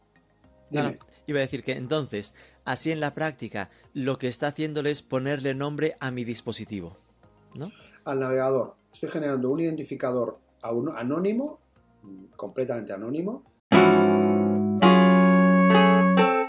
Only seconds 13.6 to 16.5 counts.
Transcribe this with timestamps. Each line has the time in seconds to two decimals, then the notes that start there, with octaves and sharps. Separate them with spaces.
13.72 G#2 E3 F3 C#4 E4 F#4
14.82 F#2 E4 F4 G#4 C#5
15.70 A3 G#4
16.17 C4 A4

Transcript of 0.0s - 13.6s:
No, no, iba a decir que entonces, así en la práctica, lo que está haciéndole es ponerle nombre a mi dispositivo. ¿No? al navegador. Estoy generando un identificador a un- anónimo, completamente anónimo,